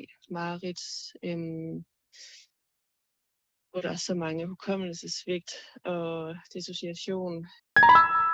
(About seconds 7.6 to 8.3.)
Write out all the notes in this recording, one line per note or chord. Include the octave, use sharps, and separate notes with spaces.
G#6
A#5
B5
E6